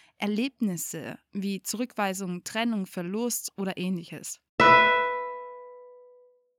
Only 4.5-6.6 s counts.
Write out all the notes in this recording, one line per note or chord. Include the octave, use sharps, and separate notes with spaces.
B4 E5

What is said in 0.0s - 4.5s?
Erlebnisse wie Zurückweisung, Trennung, Verlust oder ähnliches.